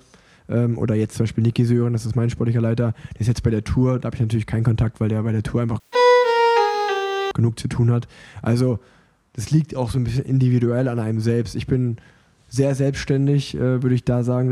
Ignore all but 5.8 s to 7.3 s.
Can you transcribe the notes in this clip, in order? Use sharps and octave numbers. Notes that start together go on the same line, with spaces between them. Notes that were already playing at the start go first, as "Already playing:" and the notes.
B4
A#4
G#4
G4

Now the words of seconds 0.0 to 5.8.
Ähm, oder jetzt zum Beispiel Niki Sören, das ist mein sportlicher Leiter, der ist jetzt bei der Tour, da habe ich natürlich keinen Kontakt, weil der bei der Tour einfach